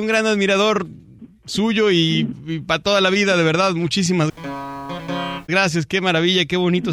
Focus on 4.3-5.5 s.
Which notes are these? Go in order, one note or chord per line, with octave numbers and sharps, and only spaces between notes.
E3
C#3
F3
E3
C#3 F3